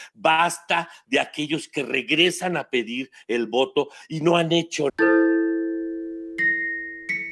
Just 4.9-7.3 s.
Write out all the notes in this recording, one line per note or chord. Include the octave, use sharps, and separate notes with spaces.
E4 A4 C5 G6 A6
A#6 C7
B6 C#7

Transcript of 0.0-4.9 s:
Basta de aquellos que regresan a pedir el voto y no han hecho